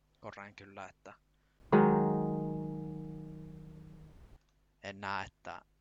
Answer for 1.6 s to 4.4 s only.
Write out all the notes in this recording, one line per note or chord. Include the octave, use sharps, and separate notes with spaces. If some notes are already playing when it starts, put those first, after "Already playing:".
D#3 F#3 G#3 D#4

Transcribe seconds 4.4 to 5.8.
en näe, että